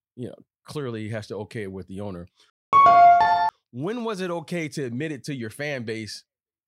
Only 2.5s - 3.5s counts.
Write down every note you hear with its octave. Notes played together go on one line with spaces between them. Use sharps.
C#6
F5
A5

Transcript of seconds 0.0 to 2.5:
you know, clearly has to okay with the owner.